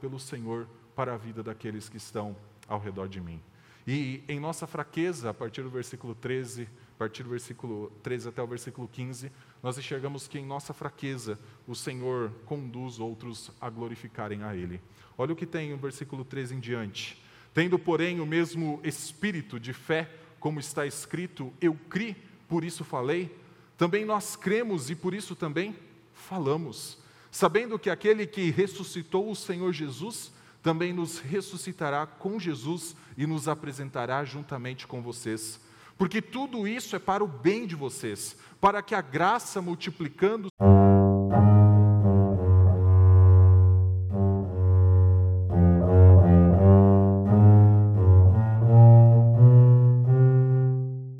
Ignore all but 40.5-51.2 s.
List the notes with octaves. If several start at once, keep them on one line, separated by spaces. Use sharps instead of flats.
G2
G#2
G2
F#2
F#2
G2
F#2
F2
F#2
F2
G2
G#2
F#2
A2
A#2
B2
C3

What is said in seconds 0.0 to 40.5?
pelo Senhor para a vida daqueles que estão ao redor de mim. E em nossa fraqueza, a partir do versículo 13, a partir do versículo 13 até o versículo 15, nós enxergamos que em nossa fraqueza o Senhor conduz outros a glorificarem a Ele. Olha o que tem no versículo 13 em diante. Tendo, porém, o mesmo espírito de fé, como está escrito, eu criei, por isso falei, também nós cremos e por isso também falamos, sabendo que aquele que ressuscitou o Senhor Jesus também nos ressuscitará com Jesus e nos apresentará juntamente com vocês. Porque tudo isso é para o bem de vocês, para que a graça multiplicando